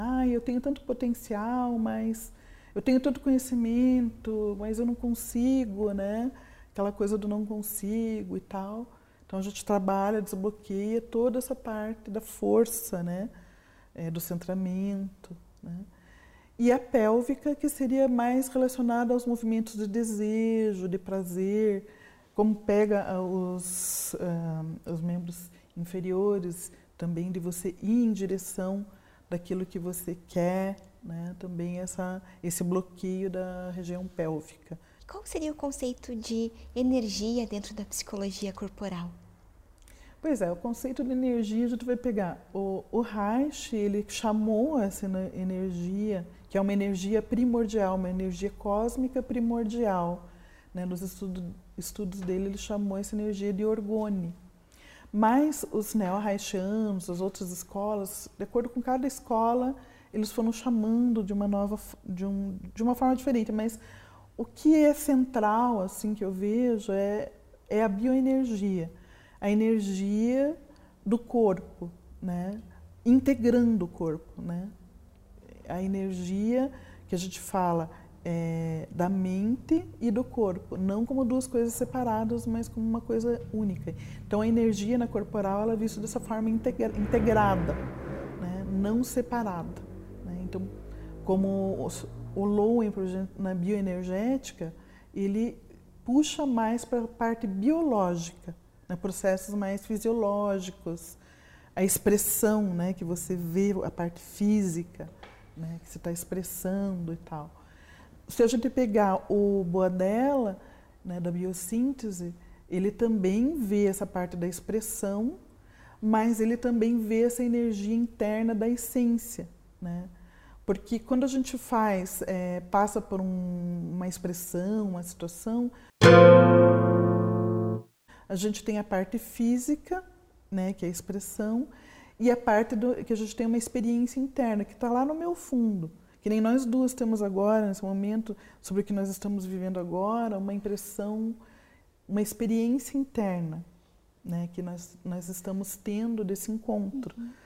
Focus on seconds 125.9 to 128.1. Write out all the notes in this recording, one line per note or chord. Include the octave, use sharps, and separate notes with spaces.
A2 F3 B3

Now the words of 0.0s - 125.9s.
Ah, eu tenho tanto potencial, mas eu tenho todo conhecimento, mas eu não consigo, né? Aquela coisa do não consigo e tal. Então a gente trabalha, desbloqueia toda essa parte da força, né? É, do centramento, né? E a pélvica, que seria mais relacionada aos movimentos de desejo, de prazer, como pega ah, os, uh, os membros inferiores, também de você ir em direção daquilo que você quer, né? também essa, esse bloqueio da região pélvica. Qual seria o conceito de energia dentro da psicologia corporal? Pois é, o conceito de energia a gente vai pegar. O, o Reich, ele chamou essa energia, que é uma energia primordial, uma energia cósmica primordial. Né? Nos estudos estudos dele, ele chamou essa energia de orgone. Mas os neo-haitianos, as outras escolas, de acordo com cada escola, eles foram chamando de uma nova, de, um, de uma forma diferente. Mas o que é central, assim, que eu vejo é, é a bioenergia, a energia do corpo, né? Integrando o corpo, né? A energia que a gente fala é, da mente e do corpo, não como duas coisas separadas, mas como uma coisa única. Então a energia na corporal ela é vista dessa forma integra integrada, né? não separada. Né? Então, como o Lowen, na bioenergética, ele puxa mais para a parte biológica, né? processos mais fisiológicos, a expressão, né? que você vê a parte física, né? que você está expressando e tal se a gente pegar o Boadella, né, da biossíntese, ele também vê essa parte da expressão, mas ele também vê essa energia interna da essência, né? Porque quando a gente faz, é, passa por um, uma expressão, uma situação,